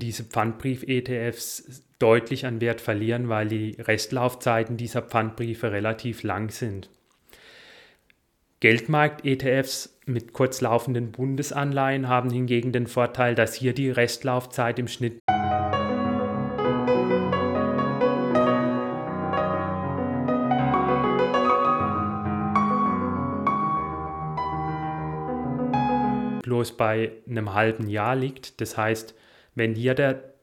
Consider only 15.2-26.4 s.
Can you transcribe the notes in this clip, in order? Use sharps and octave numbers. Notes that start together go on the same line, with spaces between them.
G#2 F#5
G#2
D#5
G#2
G#2 C#5
B3
G#2
B3
C#2
B3
G#4
B2 B4
B3
B4
F#3
F#2 B4
C#3
C#5
B3
G#3 D#5
C#3
C#5
C#3
B3 B4
F#3
B2 D#5
B2 C#5
B2
B3
D#3
F#2
D#3
C#5
F#2 D#5
D#3
F#2
C#3
B3
C#3
B3 D#5
C#3
F#5
C#2
F#3 C#6
B3 B4
F#3 G#4
B3 B4
B3 C#5
D#6
B3 C#6
D#3 D#6
G#2
G#2
D#3
G#2
D#3
G#3 C#6
B3
F#2
B3
C#3
G#3
D#3 C#6
D#3
D#2
D#3
D#2
D#2
D#2 B5
D#3
D#3
D#3
D#2
D#2
B3
C#3
B3
C#2 G#5
B3
G#3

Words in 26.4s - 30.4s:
bloß bei einem halben Jahr liegt. Das heißt, wenn hier der